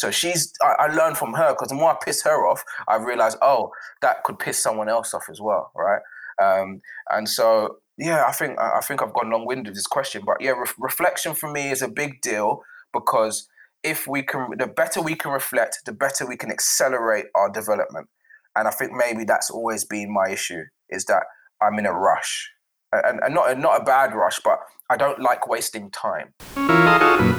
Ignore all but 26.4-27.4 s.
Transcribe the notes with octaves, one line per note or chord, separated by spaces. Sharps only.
C#4
E3 E4 F4 A#4 C#5
G#4 A4 D#5 F5 A#5 C6
D#4 F4 F#4 G#4 A4 C#5
F#2 A#2 B4